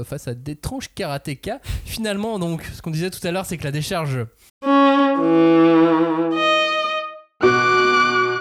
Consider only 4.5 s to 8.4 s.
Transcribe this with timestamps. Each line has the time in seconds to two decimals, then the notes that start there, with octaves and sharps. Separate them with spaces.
4.65 C#4
5.20 E3
6.35 D#5
7.43 B2 D6 F#6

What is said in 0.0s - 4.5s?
face à d'étranges karatékas. Finalement, donc, ce qu'on disait tout à l'heure, c'est que la décharge.